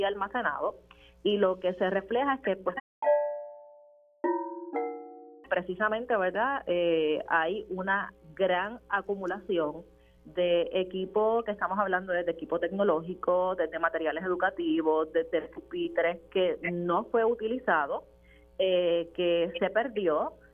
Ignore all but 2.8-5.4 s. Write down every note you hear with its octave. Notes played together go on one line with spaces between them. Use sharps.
D5 F5 A5
E4 F4 C#5
D4 A#4 F#5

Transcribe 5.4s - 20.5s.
precisamente verdad eh, hay una gran acumulación de equipo que estamos hablando desde equipo tecnológico, desde materiales educativos, desde pupitres que no fue utilizado, eh, que se perdió